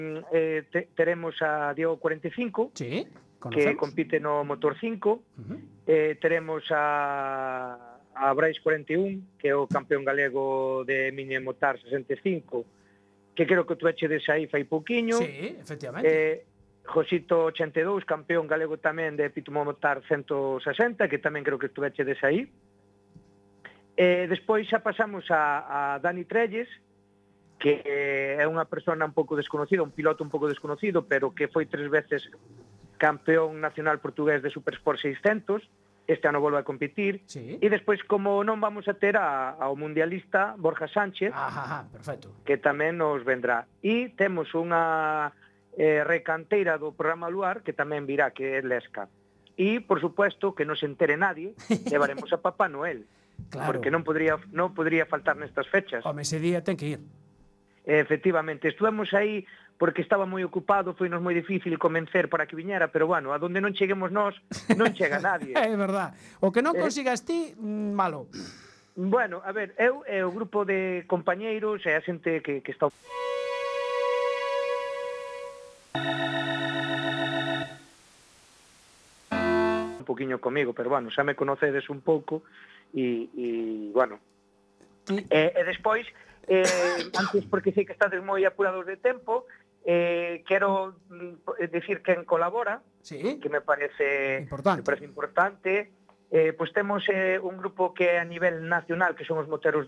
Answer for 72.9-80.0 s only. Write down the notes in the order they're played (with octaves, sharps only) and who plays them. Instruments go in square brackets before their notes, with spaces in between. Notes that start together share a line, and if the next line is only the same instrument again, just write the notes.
[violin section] B4 C#5
[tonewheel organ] C#3 E4 F#5 A5 A#6
[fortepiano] F2 [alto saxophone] A3 [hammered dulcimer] F4 B5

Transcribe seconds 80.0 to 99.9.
un poquinho comigo, pero bueno, xa me conocedes un pouco e, e bueno. E, e despois, eh, antes porque sei que estades moi apurados de tempo, eh, quero mm, eh, decir quen colabora, sí. que me parece importante, me parece importante Eh, pois temos eh, un grupo que é a nivel nacional, que son os Moteros